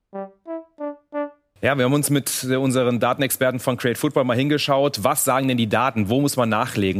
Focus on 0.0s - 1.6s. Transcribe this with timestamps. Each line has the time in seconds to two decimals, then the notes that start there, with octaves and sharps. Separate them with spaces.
0.14 G3
0.47 E4
0.80 D4
1.14 D4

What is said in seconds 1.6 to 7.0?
Ja, wir haben uns mit unseren Datenexperten von Create Football mal hingeschaut. Was sagen denn die Daten? Wo muss man nachlegen?